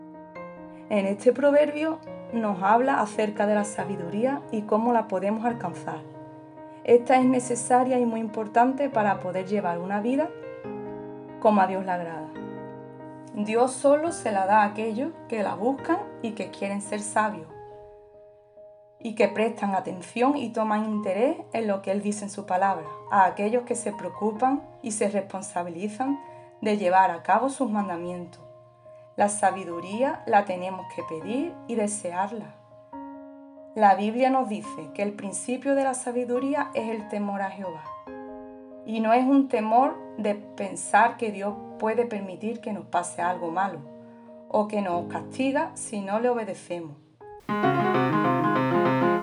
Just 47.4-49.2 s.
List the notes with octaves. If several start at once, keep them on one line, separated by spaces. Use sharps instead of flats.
G#3
C#3 F#4
F4
G#3 F#4
C3 F#4
D#3 G#3
C3 F4
D#3 G#3
C3
F3 G#3
C3
F3 G#3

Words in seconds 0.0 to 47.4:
En este proverbio nos habla acerca de la sabiduría y cómo la podemos alcanzar. Esta es necesaria y muy importante para poder llevar una vida como a Dios le agrada. Dios solo se la da a aquellos que la buscan y que quieren ser sabios y que prestan atención y toman interés en lo que Él dice en su palabra, a aquellos que se preocupan y se responsabilizan de llevar a cabo sus mandamientos la sabiduría la tenemos que pedir y desearla. La Biblia nos dice que el principio de la sabiduría es el temor a Jehová. Y no es un temor de pensar que Dios puede permitir que nos pase algo malo o que nos castiga si no le obedecemos.